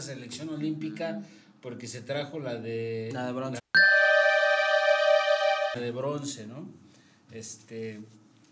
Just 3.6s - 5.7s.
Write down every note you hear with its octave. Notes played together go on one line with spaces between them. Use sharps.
D5 D#5 G5 G6 A6